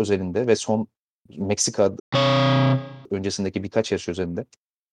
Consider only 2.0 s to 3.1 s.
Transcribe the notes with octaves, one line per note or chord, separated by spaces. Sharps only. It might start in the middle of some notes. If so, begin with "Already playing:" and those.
C3 C#5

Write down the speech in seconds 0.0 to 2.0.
özelinde ve son Meksika